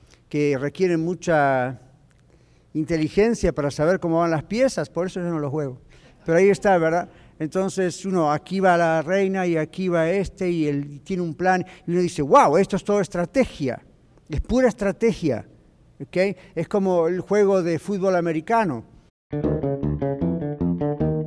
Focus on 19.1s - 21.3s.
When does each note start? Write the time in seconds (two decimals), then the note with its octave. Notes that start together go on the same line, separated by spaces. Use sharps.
19.33 D3
19.44 D2 D#3
19.63 C#3
19.83 D2
20.02 C#3
20.21 F2 E3
20.41 D3
20.61 F2
20.81 D3
21.00 D#2 D#3